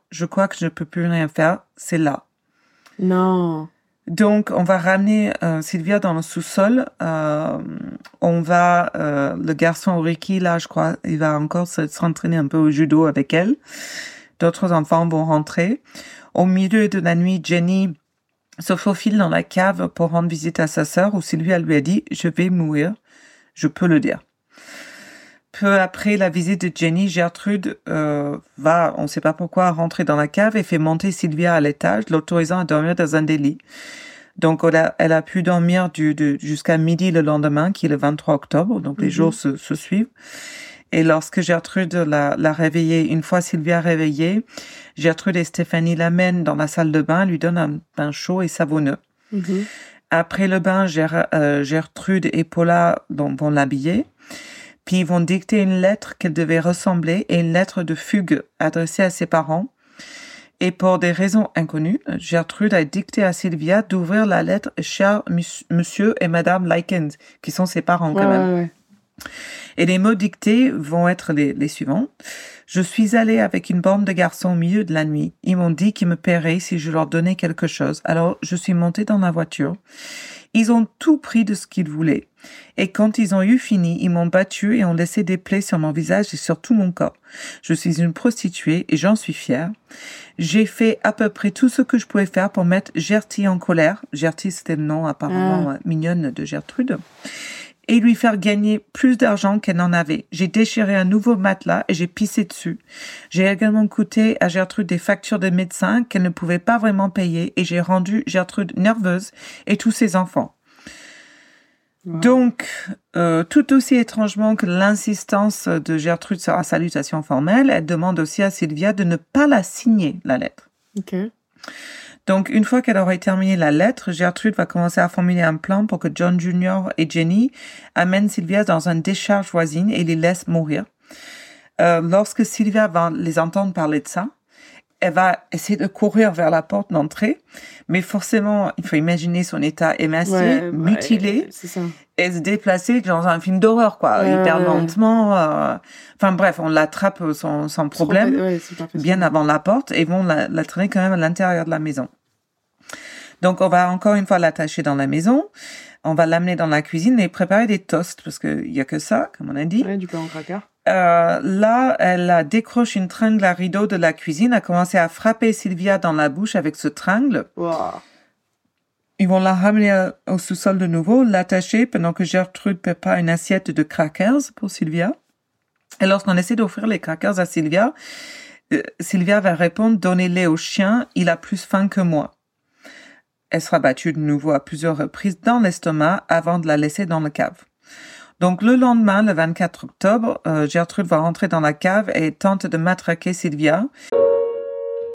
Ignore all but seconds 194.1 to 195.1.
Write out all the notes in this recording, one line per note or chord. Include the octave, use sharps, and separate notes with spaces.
A#4 C#5